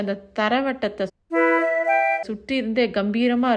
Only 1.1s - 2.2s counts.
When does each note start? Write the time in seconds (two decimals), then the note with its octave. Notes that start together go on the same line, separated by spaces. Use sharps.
1.31 E4 B4
1.59 E5
1.86 E5 G5